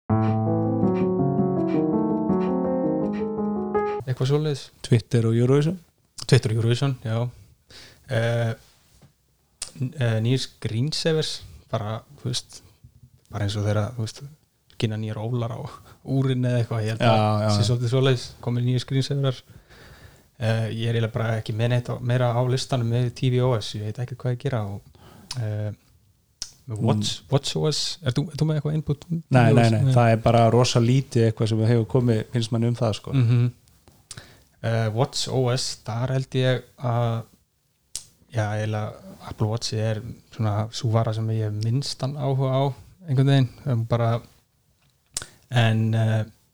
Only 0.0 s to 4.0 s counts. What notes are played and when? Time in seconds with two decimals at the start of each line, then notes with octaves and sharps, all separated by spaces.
0.10 A2
0.28 A2
0.46 E3
0.65 C4
0.83 F#3
1.01 F#3
1.19 C#3
1.38 F#3
1.56 E4
1.74 D#3
1.93 A3
2.10 A3
2.29 F#3
2.47 C4
2.64 C4
2.84 D#3
3.01 G#3
3.19 A4
3.38 G#3
3.56 F#4
3.74 G#4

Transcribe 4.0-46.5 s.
eitthvað svoleiðis. Twitter og Eurovision? Twitter og Eurovision, já. Uh, nýjur screensavers bara, þú veist bara eins og þeirra, þú veist kynna nýjar ólar á úrin eða eitthvað ég held Já, að já. sé svolítið svoleiðis. Komið nýjur screensaverar uh, ég er eiginlega bara ekki með neitt á, meira á listanum með TVOS, ég veit ekki hvað ég gera og uh, Watch, WatchOS er þú, er þú með eitthvað input? nei, nei, nei, það er bara rosa lítið eitthvað sem hefur komið, finnst manni um það sko. mm -hmm. uh, WatchOS þar held ég að já, eiginlega Apple Watch er svona svo vara sem ég minnstan áhuga á einhvern veginn um bara en uh,